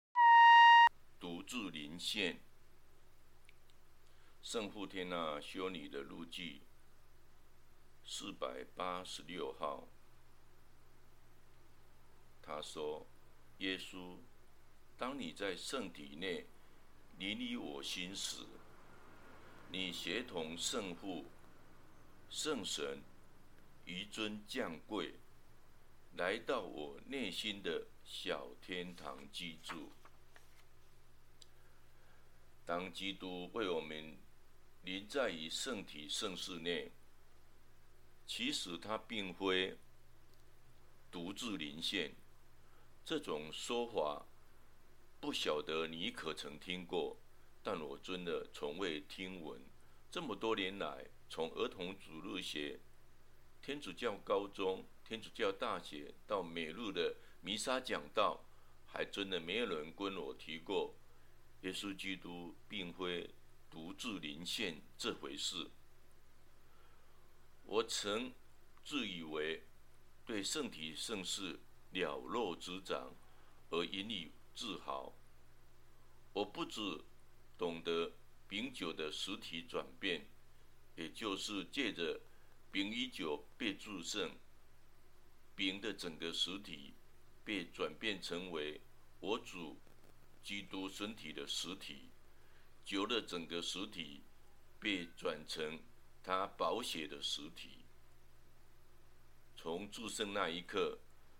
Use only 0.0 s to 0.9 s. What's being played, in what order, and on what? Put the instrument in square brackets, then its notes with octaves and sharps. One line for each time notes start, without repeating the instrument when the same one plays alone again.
[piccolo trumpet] A#5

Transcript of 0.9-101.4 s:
独自临现。圣父天纳修女的日记四百八十六号，他说：“耶稣。”当你在圣体内临于我心时，你协同圣父、圣神紆尊降贵，来到我内心的小天堂居住。当基督为我们临在于圣体圣事内，其实他并非独自临现，这种说法。不晓得你可曾听过，但我真的从未听闻。这么多年来，从儿童主日学、天主教高中、天主教大学到美路的弥撒讲道，还真的没有人跟我提过耶稣基督并非独自临现这回事。我曾自以为对圣体圣事了若指掌，而引以自豪，我不止懂得饼酒的实体转变，也就是借着饼与酒被祝圣，饼的整个实体被转变成为我主基督身体的实体，酒的整个实体被转成他宝血的实体。从祝圣那一刻，